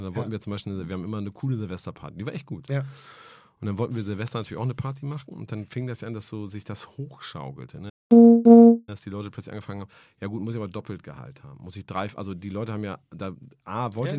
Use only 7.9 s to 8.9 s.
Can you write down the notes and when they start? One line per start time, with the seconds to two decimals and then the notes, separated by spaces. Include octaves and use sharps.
8.12 A#3
8.46 A#3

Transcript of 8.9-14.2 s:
dass die Leute plötzlich angefangen haben, ja gut, muss ich aber doppelt Gehalt haben, muss ich drei, also die Leute haben ja, da, A, wollte ja.